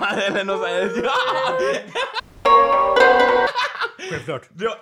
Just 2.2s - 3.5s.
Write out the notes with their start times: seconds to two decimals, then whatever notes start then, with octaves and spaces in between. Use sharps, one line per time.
2.45 A#3 C#5
2.72 G3
2.96 B4
3.00 B3 C5
3.20 B4
3.28 F#3